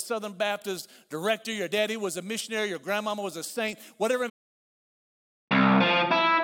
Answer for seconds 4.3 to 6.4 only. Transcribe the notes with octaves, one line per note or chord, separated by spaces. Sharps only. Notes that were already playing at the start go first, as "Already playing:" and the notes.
C2
F3
E4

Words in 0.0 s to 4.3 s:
Southern Baptist director, your daddy was a missionary, your grandmama was a saint, whatever it